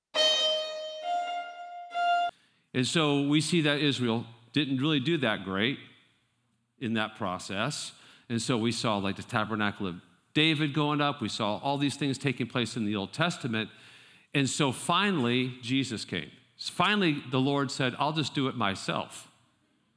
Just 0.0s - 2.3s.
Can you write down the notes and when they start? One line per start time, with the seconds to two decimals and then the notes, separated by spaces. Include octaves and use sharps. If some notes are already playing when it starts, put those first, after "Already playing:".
0.15 D#5
1.03 F5
1.92 F5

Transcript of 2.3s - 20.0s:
And so we see that Israel didn't really do that great in that process. And so we saw like the tabernacle of David going up, we saw all these things taking place in the Old Testament. And so finally, Jesus came. Finally, the Lord said, I'll just do it myself.